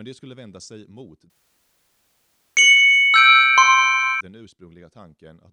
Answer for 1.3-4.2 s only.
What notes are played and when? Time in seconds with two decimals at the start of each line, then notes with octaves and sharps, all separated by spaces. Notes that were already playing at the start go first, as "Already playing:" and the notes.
2.57 C#7 F#7
3.14 E6 G6 D7
3.58 C6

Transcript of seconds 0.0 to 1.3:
det skulle vända sig mot